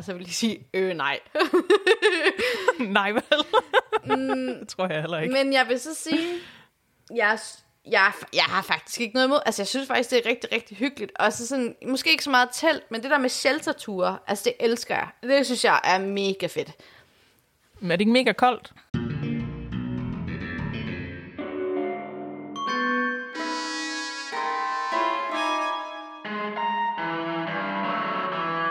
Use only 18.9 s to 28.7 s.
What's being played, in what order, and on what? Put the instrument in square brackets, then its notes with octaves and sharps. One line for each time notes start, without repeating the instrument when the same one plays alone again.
[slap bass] A#2
D3
A#3
A#1
B1
E1
E1
D#2
E2
D1
A2
F2
[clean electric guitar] D4 F#4 C#5
G#2 D3 F5
[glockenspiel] C#6
[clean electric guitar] B3 C6 [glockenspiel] G6 A6 C#7
[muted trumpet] C#4 [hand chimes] D#4 [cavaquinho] B4 E5
[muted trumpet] A3 [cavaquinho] A#4 D#5 [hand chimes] G5 B5 C6
[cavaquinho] E4 G#4 C#5 [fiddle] F4
[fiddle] D#4 G#5 [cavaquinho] E5 [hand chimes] B5 D6 G#6
[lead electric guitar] G#3
A#5
E3
G2
F#3 A3
E3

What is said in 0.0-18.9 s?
så vil de sige, øh nej. Nej, vel? mm, det tror jeg heller ikke. Men jeg vil så sige, jeg, jeg, jeg har faktisk ikke noget imod. Altså, jeg synes faktisk, det er rigtig, rigtig hyggeligt. Og så sådan, måske ikke så meget telt, men det der med shelterture, altså det elsker jeg. Det synes jeg er mega fedt. Men er det ikke mega koldt?